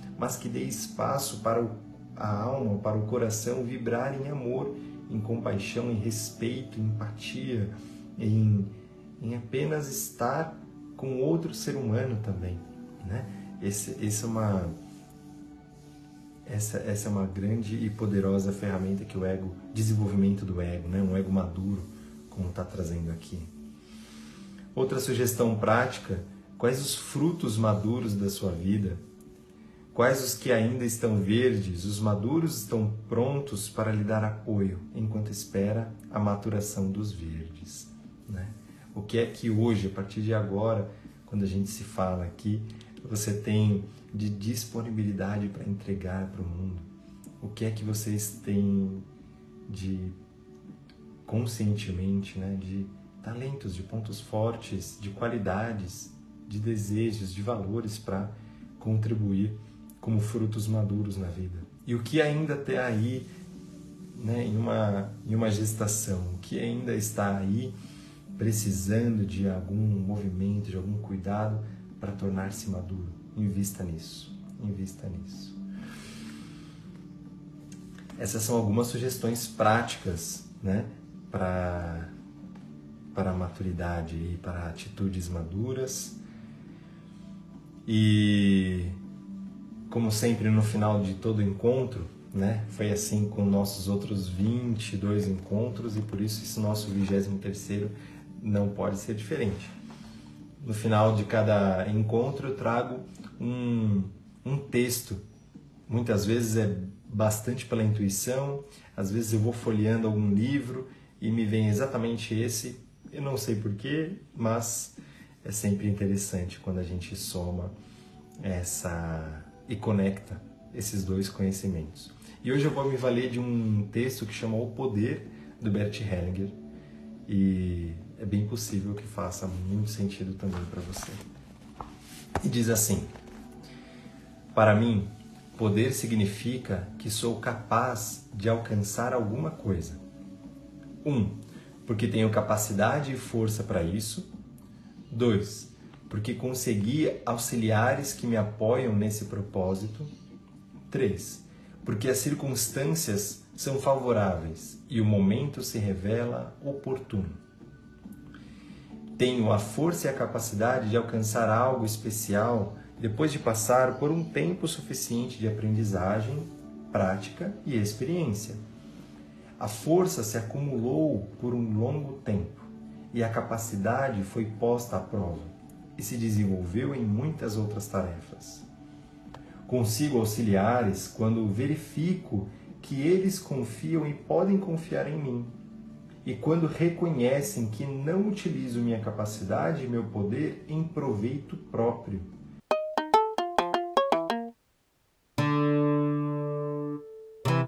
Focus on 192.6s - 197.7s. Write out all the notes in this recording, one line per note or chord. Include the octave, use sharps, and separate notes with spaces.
D#5
D#4
A4
F4
F3
F4
C#5
E3
A#3
D3
C3 E3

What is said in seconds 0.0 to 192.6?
mas que dê espaço para a alma, para o coração vibrar em amor, em compaixão, em respeito, em empatia, em, em apenas estar com outro ser humano também. Né? Esse, esse é uma, essa, essa é uma grande e poderosa ferramenta que o ego, desenvolvimento do ego, né? um ego maduro, como está trazendo aqui. Outra sugestão prática: quais os frutos maduros da sua vida? Quais os que ainda estão verdes? Os maduros estão prontos para lhe dar apoio enquanto espera a maturação dos verdes. Né? O que é que hoje, a partir de agora, quando a gente se fala aqui, você tem de disponibilidade para entregar para o mundo? O que é que vocês têm de conscientemente, né, de talentos, de pontos fortes, de qualidades, de desejos, de valores para contribuir como frutos maduros na vida. E o que ainda está aí né, em, uma, em uma gestação, o que ainda está aí precisando de algum movimento, de algum cuidado para tornar-se maduro. Invista nisso, invista nisso. Essas são algumas sugestões práticas né, para para a maturidade e para atitudes maduras. E como sempre no final de todo encontro, né? Foi assim com nossos outros 22 encontros e por isso esse nosso 23º não pode ser diferente. No final de cada encontro eu trago um, um texto. Muitas vezes é bastante pela intuição, às vezes eu vou folheando algum livro e me vem exatamente esse eu não sei porquê, mas é sempre interessante quando a gente soma essa e conecta esses dois conhecimentos. E hoje eu vou me valer de um texto que chama O Poder, do Bert Hellinger, e é bem possível que faça muito sentido também para você. E diz assim: Para mim, poder significa que sou capaz de alcançar alguma coisa. 1. Um, porque tenho capacidade e força para isso. 2. Porque consegui auxiliares que me apoiam nesse propósito. 3. Porque as circunstâncias são favoráveis e o momento se revela oportuno. Tenho a força e a capacidade de alcançar algo especial depois de passar por um tempo suficiente de aprendizagem, prática e experiência a força se acumulou por um longo tempo e a capacidade foi posta à prova e se desenvolveu em muitas outras tarefas. Consigo auxiliares quando verifico que eles confiam e podem confiar em mim, e quando reconhecem que não utilizo minha capacidade e meu poder em proveito próprio,